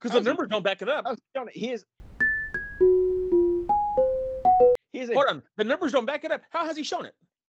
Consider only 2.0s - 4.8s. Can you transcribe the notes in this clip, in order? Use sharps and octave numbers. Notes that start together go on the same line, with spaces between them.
A6
G#6
F#4
F4
G#5
C5
F#5
B4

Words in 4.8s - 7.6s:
he is a Hold on. The numbers don't back it up. How has he shown it?